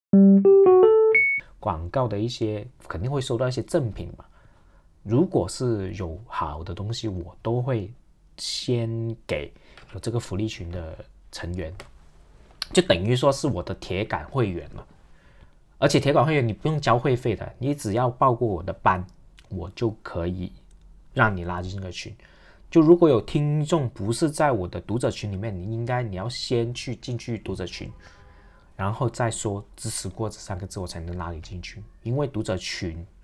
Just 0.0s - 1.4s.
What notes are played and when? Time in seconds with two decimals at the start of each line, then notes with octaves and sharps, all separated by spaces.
0.13 G3
0.45 G4
0.66 F#4
0.83 A4
1.15 C#7